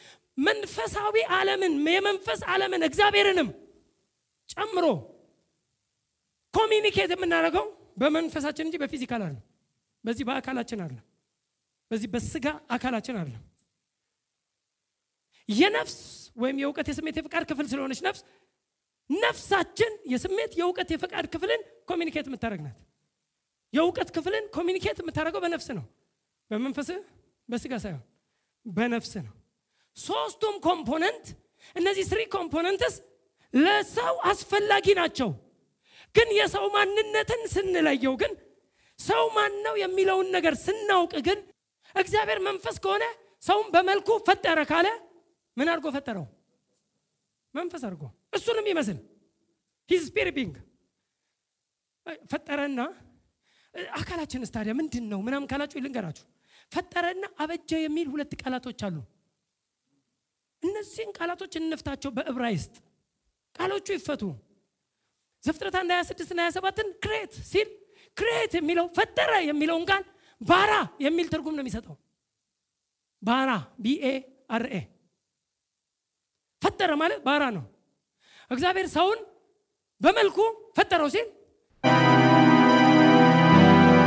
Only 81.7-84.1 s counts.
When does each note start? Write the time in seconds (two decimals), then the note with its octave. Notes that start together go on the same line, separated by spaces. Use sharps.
81.84 C3 E3 B3 D#4 G5 B5
82.69 G5 B5
83.52 F#2 E3 G3 B3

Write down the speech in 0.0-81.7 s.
መንፈሳዊ ዓለምን የመንፈስ ዓለምን እግዚአብሔርንም ጨምሮ communicate የምናደርገው በመንፈሳችን እንጂ በ physical አለ በዚህ በአካላችን አለ በዚህ በስጋ አካላችን አለ የነፍስ ወይም የእውቀት የስሜት የፈቃድ ክፍል ስለሆነች ነፍስ ነፍሳችን የስሜት የእውቀት የፈቃድ ክፍልን communicate የምታደረግ ናት። የእውቀት ክፍልን communicate የምታደርገው በነፍስ ነው። በመንፈስ በስጋ ሳይሆን በነፍስ ነው። ሶስቱም component እነዚህ three components ለሰው አስፈላጊ ናቸው። ግን የሰው ማንነትን ስንለየው ግን ሰው ማን ነው የሚለውን ነገር ስናውቅ ግን እግዚአብሔር መንፈስ ከሆነ ሰውን በመልኩ ፈጠረ ካለ ምን አድርጎ ፈጠረው? መንፈስ አድርጎ። እሱንም ይመስል his spirit being ፈጠረና አካላችንስ ታዲያ ምንድን ነው ምናምን ካላችሁ ልንገራችሁ። ፈጠረና አበጀ የሚል ሁለት ቃላቶች አሉ። እነዚህን ቃላቶች እንፍታቸው በዕብራይስጥ። ቃሎቹ ይፈቱ። ዘፍጥረት 1 26 እና 27ን create ሲል create የሚለው ፈጠረ የሚለውን ቃል ባራ የሚል ትርጉም ነው የሚሰጠው። ባራ B A R A ፈጠረ ማለት ባራ ነው። እግዚአብሔር ሰውን በመልኩ ፈጠረው ሲል